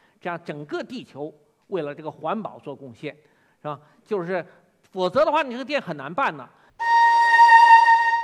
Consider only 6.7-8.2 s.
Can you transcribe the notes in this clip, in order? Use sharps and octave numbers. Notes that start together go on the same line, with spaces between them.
A#5